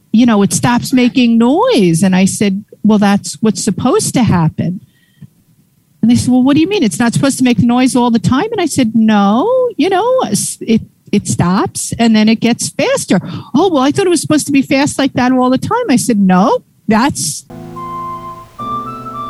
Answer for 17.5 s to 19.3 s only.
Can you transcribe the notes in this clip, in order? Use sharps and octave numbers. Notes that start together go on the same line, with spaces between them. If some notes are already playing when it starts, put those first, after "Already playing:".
Already playing: A2 E3 B3 F4
C6
C2 B2 A3 C4 E4 D6
E6
D6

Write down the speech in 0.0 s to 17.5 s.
you know, it stops making noise. And I said, well, that's what's supposed to happen. And they said, well, what do you mean? It's not supposed to make noise all the time? And I said, no, you know, it, it stops and then it gets faster. Oh, well, I thought it was supposed to be fast like that all the time. I said, no, that's